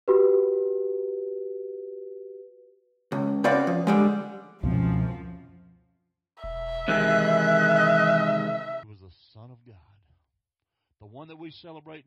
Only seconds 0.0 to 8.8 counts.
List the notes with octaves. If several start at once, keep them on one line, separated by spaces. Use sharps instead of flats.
F#4 G4 B4
C#2
C4 C#4 F#4 B4 D5 F5
F3
D3 G3 G#3
C#2 F#2 B2 F3 C4
E1 E5
C3 D#3 E3 G#3 F#6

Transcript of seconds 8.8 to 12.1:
was the Son of God the one that we celebrate